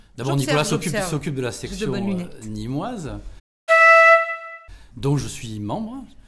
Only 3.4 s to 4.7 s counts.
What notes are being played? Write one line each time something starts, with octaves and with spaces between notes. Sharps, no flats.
E5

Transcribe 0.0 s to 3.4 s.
D'abord, Nicolas s'occupe de la de section bonnes euh, nîmoise,